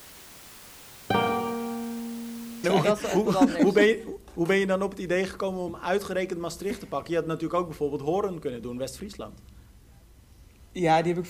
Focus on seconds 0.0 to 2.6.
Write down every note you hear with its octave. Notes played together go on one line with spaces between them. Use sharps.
A#3 G5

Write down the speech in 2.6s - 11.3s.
En hoe. Dat hoe, ben je, hoe ben je dan op het idee gekomen om uitgerekend Maastricht te pakken? Je had natuurlijk ook bijvoorbeeld Horen kunnen doen, West-Friesland. Ja, die heb ik